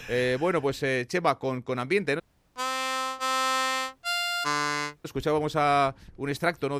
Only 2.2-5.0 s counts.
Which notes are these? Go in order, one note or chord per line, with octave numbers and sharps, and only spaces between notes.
C4
C4
F5
D3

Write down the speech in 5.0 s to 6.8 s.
Escuchábamos a un extracto ¿no?